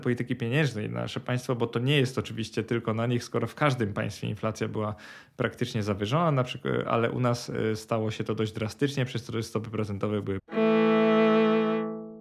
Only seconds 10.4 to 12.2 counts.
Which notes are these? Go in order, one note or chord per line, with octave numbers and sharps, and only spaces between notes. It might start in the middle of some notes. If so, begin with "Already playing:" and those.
E3 A3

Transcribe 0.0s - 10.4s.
Polityki Pieniężnej, na nasze państwo, bo to nie jest oczywiście tylko na nich, skoro w każdym państwie inflacja była praktycznie zawyżona, na przykład, ale u nas e, stało się to dość drastycznie, przez to, stopy procentowe były